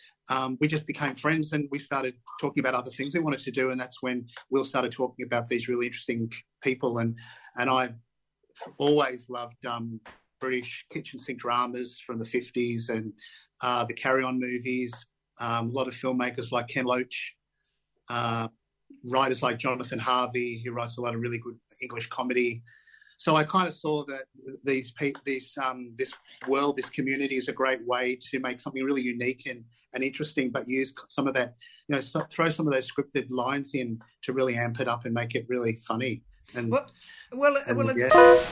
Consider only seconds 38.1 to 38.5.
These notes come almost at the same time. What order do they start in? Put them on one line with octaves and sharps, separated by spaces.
D#5 F4 B4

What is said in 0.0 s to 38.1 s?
um, we just became friends and we started talking about other things we wanted to do. And that's when Will started talking about these really interesting people. And, and I always loved um, British kitchen sink dramas from the 50s and uh, the Carry On movies. Um, a lot of filmmakers like Ken Loach, uh, writers like Jonathan Harvey, who writes a lot of really good English comedy. So I kind of saw that these these um, this world, this community, is a great way to make something really unique and, and interesting, but use some of that, you know, so, throw some of those scripted lines in to really amp it up and make it really funny. And well, well, and, well, it's yeah.